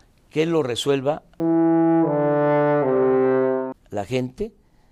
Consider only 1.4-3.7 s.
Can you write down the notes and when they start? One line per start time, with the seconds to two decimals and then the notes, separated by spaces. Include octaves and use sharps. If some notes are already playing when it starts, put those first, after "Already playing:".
Already playing: E3
2.06 D3
2.83 C3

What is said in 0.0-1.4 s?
Que lo resuelva